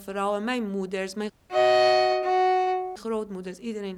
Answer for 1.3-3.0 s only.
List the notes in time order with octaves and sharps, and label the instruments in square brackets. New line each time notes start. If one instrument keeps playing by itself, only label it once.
[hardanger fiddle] F#4 D#5
F#4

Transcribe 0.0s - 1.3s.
vrouwen, mijn moeders, mijn